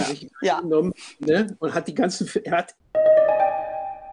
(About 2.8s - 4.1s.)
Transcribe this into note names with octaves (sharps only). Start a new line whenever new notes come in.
D#5
D#5
D5
G#5
G5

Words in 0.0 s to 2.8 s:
Ja. genommen, ne? und hat die ganzen, er hat